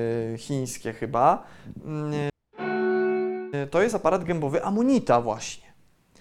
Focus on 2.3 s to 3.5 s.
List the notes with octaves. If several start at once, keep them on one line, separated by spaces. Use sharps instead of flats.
A3 F#4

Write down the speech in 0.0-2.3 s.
chińskie chyba, mm,